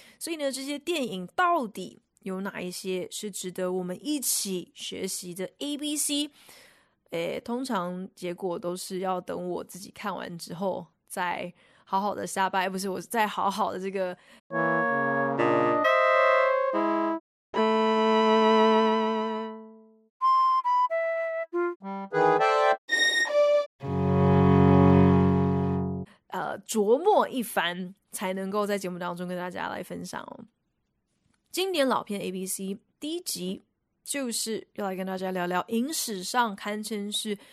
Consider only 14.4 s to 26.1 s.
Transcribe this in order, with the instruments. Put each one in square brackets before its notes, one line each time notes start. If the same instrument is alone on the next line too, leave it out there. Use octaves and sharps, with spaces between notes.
[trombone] E3 [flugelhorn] A#3 [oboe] C#5
[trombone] C#3
[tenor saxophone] A#2 [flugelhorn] D4 [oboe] D#5
[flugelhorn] C5 [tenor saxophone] E5
[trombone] C#5
[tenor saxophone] G#3 [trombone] E4
[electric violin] A3 B5
[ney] C6
B5
E5
F4
[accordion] G3
D#3 E3 G#4 B4
A4 C5 D5 E5 G5 A5
[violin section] A#6
D5
[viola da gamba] F#2 C#3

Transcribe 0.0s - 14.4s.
所以呢，这些电影到底有哪一些是值得我们一起学习的 ABC？诶，通常结果都是要等我自己看完之后，再好好的下拜，不是我再好好的这个